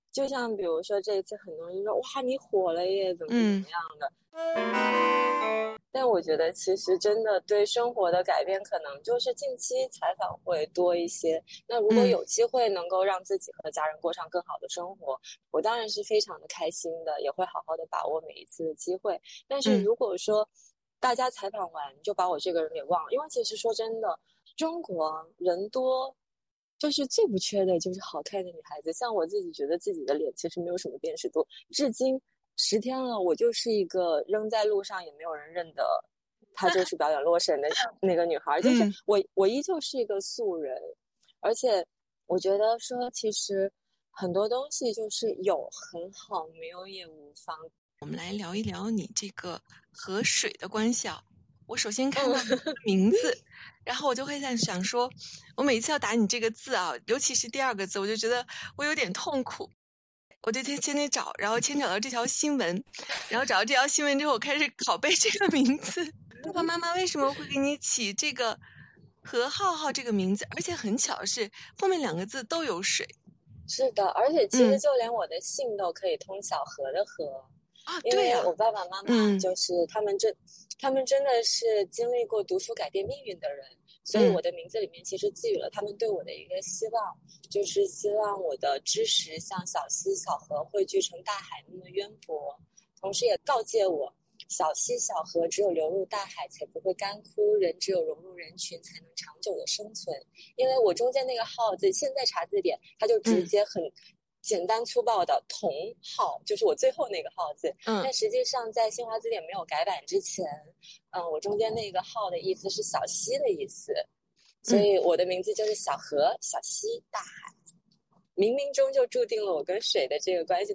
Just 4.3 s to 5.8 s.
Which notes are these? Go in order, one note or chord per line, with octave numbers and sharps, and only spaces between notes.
E4
A3 A#3 F#4 G4
B3 C4 D#4 B4
D4 E4 C5
A3 G#5